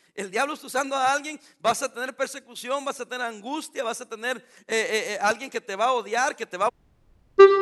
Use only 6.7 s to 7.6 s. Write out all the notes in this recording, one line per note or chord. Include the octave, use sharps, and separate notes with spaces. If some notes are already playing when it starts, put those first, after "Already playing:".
G4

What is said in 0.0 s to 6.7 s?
El diablo está usando a alguien, vas a tener persecución, vas a tener angustia, vas a tener eh, eh, eh, alguien que te va a odiar, que te va a